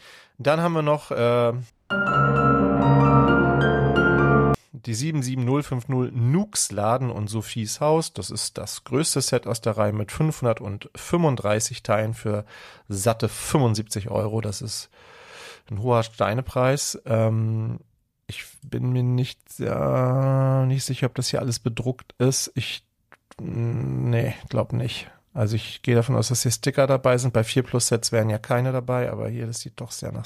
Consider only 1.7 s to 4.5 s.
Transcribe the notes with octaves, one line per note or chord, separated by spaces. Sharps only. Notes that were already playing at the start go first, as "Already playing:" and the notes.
G3 F6
C#2 E6
F6
A#3
E6
C#3
G3
C#2
A#5
A#3
D6
E6
C#3
F3 F6
C#2
A3 G6
C#3
F3 F6
C#2
D6
A3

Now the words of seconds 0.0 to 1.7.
Dann haben wir noch äh,